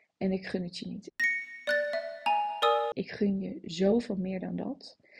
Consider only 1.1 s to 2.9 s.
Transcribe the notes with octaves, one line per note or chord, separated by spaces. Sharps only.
A#6 C#7
D5 F#6 A6
E5
G#5 A#5
A#4 D5 G#5 D#6 E6